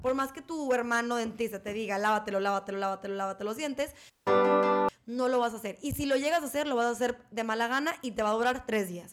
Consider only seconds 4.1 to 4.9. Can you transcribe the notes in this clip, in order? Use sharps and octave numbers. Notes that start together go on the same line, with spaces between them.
G3 B3 D4
D4
D4